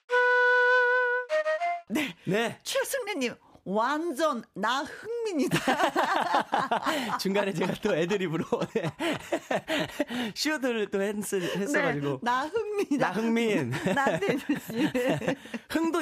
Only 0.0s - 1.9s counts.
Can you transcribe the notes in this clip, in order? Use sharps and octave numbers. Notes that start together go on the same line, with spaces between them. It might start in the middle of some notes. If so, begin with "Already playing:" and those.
B4
D#5
D#5
F5